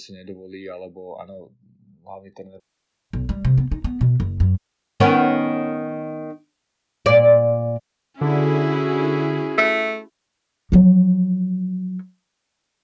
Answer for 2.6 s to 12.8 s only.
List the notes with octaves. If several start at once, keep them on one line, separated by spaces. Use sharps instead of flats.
B1
G3
C3
B3
D#4
B3
B2
F#1
F#2
D#3 B3 C#4
A#2 D5
D3 C#4 E4 F#4 G#4
A3
F3 F#3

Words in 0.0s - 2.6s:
si nedovolí, alebo áno, hlavný tréner